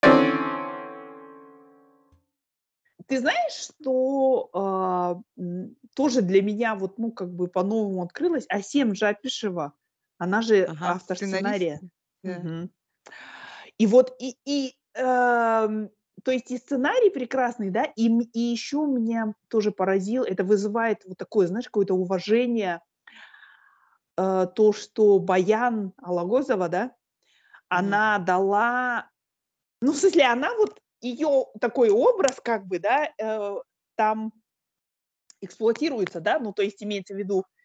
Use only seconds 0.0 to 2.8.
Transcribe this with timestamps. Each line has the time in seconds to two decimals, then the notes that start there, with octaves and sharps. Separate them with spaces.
0.03 D3 E3 C4 C#4 D5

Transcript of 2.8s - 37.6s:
ты знаешь, что а, м, тоже для меня вот, ну, как бы по-новому открылась Асем Жапишева. Она же Ага, автор сценария. Да. Мгм. И вот, и, и эм, то есть и сценарий прекрасный, да, и, м- и еще меня тоже поразил, это вызывает вот такое, знаешь, какое-то уважение, э, то, что Баян Алагозова, да, Мгм. она дала, ну, в смысле, она вот, ее такой образ, как бы, да, э, там эксплуатируется, да, ну, то есть имеется в виду,